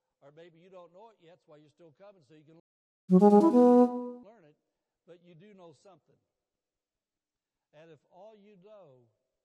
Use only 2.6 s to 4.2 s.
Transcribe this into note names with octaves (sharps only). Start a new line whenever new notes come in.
F#3
G#3
G#3
E4
B3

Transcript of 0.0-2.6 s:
or maybe you don't know it yet, that's why you're still coming so you can